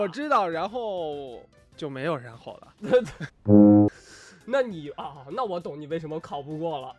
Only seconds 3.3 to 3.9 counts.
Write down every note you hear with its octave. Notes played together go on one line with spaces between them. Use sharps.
G#2